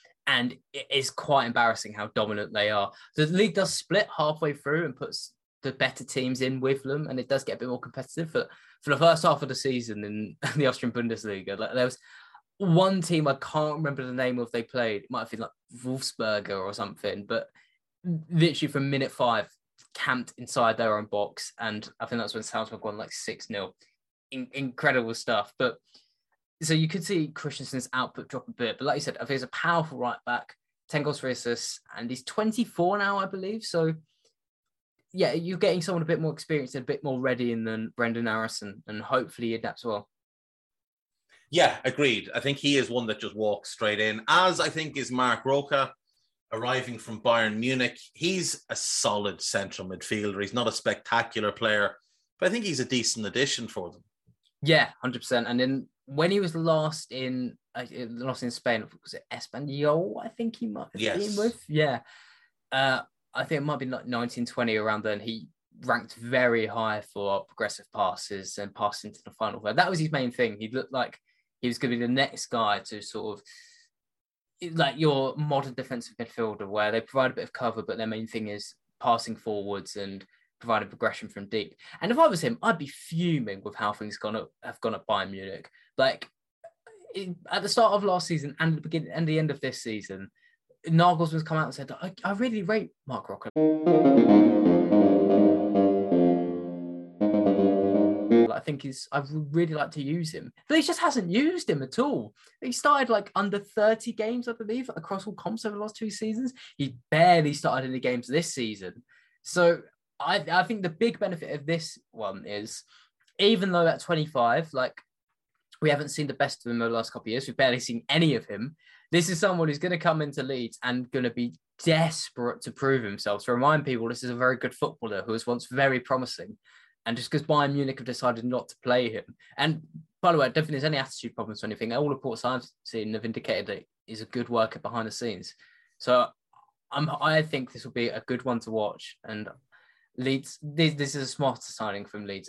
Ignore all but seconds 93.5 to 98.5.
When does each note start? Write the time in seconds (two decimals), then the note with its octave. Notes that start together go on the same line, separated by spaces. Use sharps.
93.56 D#3
93.86 F3
93.92 D#3
94.04 C#3
94.17 A#2
94.28 G#2
94.65 F2
94.92 G#2
95.02 G2
95.29 G2
95.38 G#2
95.75 G2
96.11 F2
97.20 G#2
97.33 G#2
97.45 G2
97.58 G2
97.82 G2
97.94 G#2
98.30 A#2